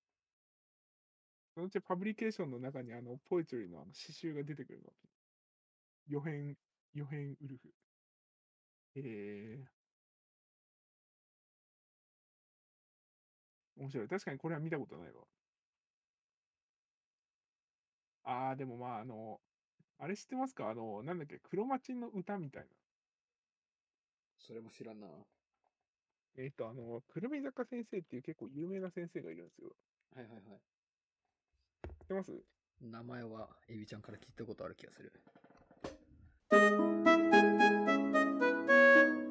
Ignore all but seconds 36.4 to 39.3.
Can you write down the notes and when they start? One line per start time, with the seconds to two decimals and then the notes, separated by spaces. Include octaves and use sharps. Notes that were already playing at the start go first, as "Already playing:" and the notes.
36.52 G#3 D#5
36.79 E4
37.06 E4 E5
37.32 G#3 G#5
37.59 G#3 G#5
37.87 C#4 E5
38.14 C#4 D#5
38.41 E4 B4
38.68 B3 C#5
38.95 D#4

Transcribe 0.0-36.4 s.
そのうちパブリケーションの中にあの、ポエトリーのあの詩集が出てくるの。予編、予編ウルフ。えー。面白い。確かにこれは見たことないわ。ああ、でもまあ、あの、あれ知ってますか？あの、なんだっけ、黒町の歌みたいな。それも知らんな。えっ、と、あの、くるみ坂先生っていう結構有名な先生がいるんですよ。はいはいはい。知ってます？名前はエビちゃんから聞いたことある気がする。